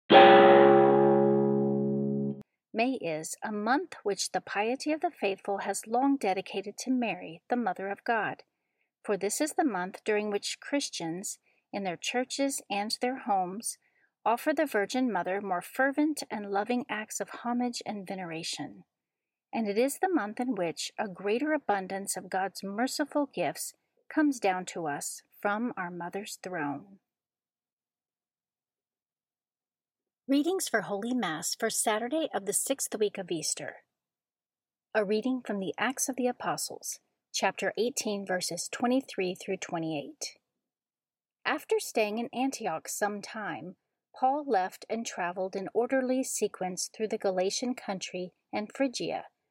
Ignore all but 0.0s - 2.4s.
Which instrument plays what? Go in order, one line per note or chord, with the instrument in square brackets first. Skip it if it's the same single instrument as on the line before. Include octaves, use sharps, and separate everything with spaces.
[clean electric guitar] C#2 F4 G#4 C#5 G5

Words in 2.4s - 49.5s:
May is a month which the piety of the faithful has long dedicated to Mary, the Mother of God. For this is the month during which Christians, in their churches and their homes, offer the Virgin Mother more fervent and loving acts of homage and veneration. And it is the month in which a greater abundance of God's merciful gifts comes down to us from our Mother's throne. Readings for Holy Mass for Saturday of the sixth week of Easter. A reading from the Acts of the Apostles, chapter 18, verses 23 through 28. After staying in Antioch some time, Paul left and traveled in orderly sequence through the Galatian country and Phrygia,